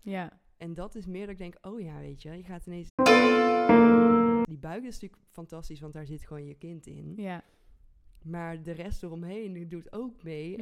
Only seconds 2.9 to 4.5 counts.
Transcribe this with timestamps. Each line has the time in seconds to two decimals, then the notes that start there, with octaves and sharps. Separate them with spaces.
2.99 C4
3.06 B3 F4 A4 D5
3.69 A#3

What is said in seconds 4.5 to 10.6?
Die buik is natuurlijk fantastisch, want daar zit gewoon je kind in. ja, Maar de rest eromheen doet ook mee.